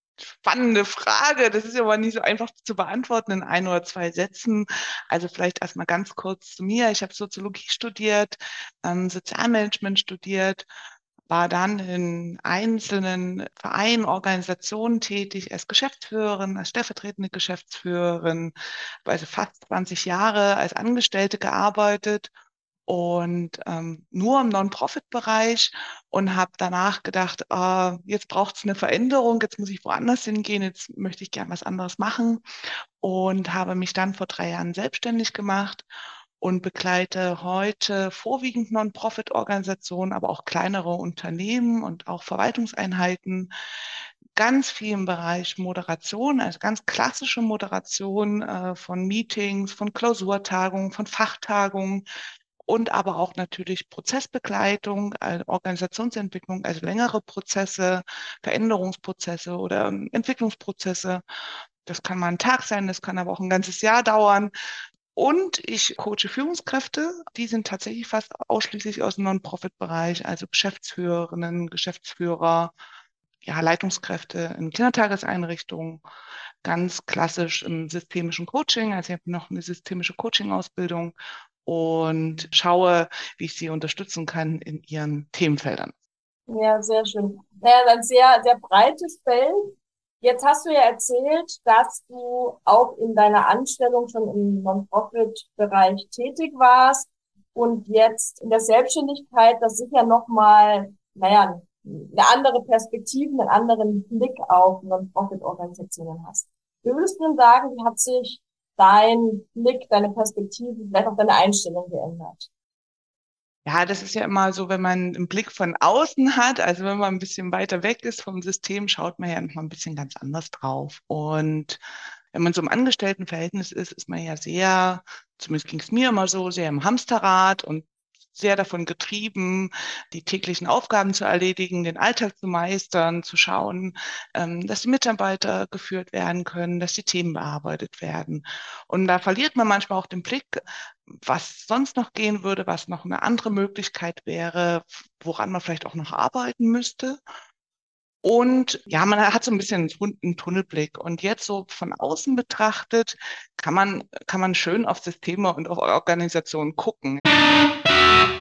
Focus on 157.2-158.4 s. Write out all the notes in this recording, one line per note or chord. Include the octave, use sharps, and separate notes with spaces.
D4 D#4
F#4 E5